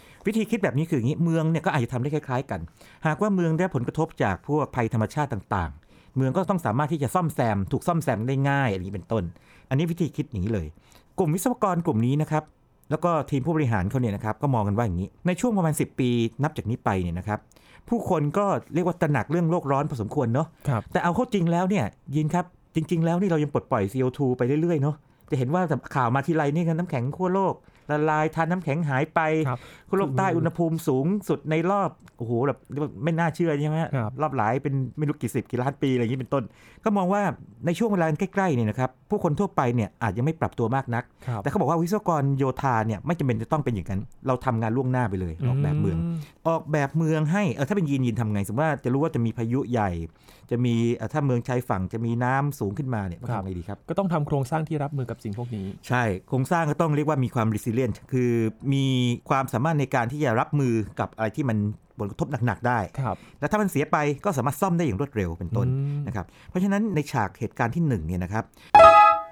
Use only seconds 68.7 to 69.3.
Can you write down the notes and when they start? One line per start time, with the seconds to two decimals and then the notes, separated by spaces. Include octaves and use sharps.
68.75 G#5
68.79 E5
68.84 D#6